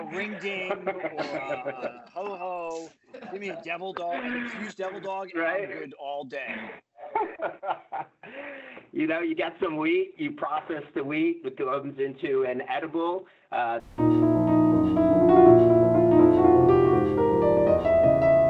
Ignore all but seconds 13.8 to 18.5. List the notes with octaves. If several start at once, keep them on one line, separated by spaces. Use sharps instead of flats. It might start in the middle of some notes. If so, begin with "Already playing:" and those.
A#2 D#4
E4
F3
D#4
F#2 D#4
E4
D3 F3
F4
F#4
F4
A#2 E4
E4
F3
F4
D#4
F2 E4
F#4
F4
C3 E3
G4
F#4
G#2 G4
A#4
F3
D5
D5
E2 D#5
E5
C#3 E3 D#5
E5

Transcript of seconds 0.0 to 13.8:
ring ding or a ho ho. Give me a devil dog, an infused devil dog, and right? I'm good all day. you know, you get some wheat, you process the wheat, it goes into an edible. Uh,